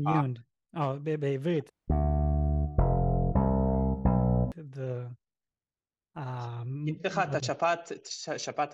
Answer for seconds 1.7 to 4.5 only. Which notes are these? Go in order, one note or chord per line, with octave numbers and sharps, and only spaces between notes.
D2
F1
C2
B1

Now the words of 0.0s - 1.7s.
pot. אה, בעברית,